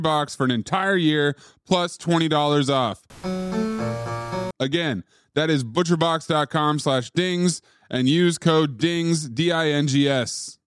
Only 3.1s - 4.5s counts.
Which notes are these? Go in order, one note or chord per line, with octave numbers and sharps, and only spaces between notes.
F#3
A3
A#2
A#2
F#3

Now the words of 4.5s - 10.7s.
Again, that is butcherbox.com slash dings and use code DINGS, D I N G S.